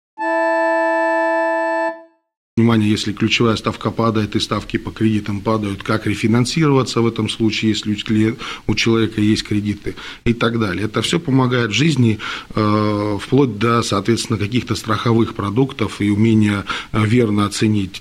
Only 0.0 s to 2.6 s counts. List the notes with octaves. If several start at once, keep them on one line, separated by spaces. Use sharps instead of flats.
E4 A5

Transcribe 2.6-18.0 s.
внимание, если ключевая ставка падает и ставки по кредитам падают, как рефинансироваться в этом случае, если у человека есть кредиты и так далее. Это все помогает жизни э, вплоть до, соответственно, каких-то страховых продуктов и умения э, верно оценить